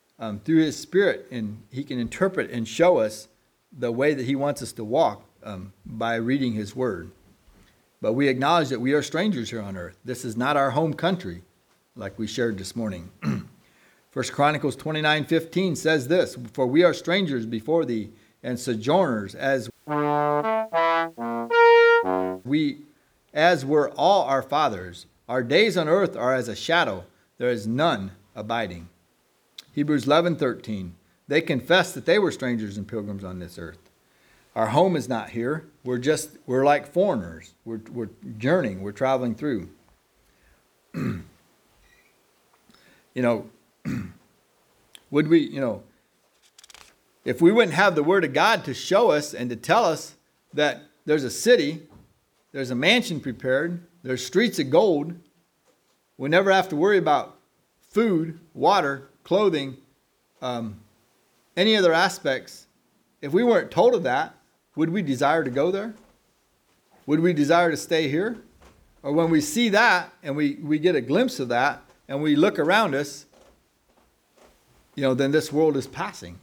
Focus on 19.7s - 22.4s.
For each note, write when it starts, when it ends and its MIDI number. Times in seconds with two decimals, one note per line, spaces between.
19.88 20.41 50
20.43 20.61 57
20.74 21.03 52
21.19 21.42 46
21.52 21.99 70
22.04 22.32 42